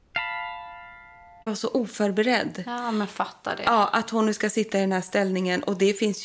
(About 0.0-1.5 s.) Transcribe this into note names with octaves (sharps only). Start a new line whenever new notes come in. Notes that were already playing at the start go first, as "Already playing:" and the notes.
F5 A5 B5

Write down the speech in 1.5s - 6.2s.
var så oförberedd. Ja, men fattar det. Ja, att hon nu ska sitta i den här ställningen. Och det finns